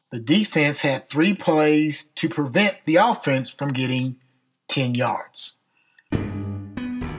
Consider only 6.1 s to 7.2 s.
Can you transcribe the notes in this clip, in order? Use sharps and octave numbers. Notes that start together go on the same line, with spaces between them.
G2 G#3 D4
B3
D#1 D2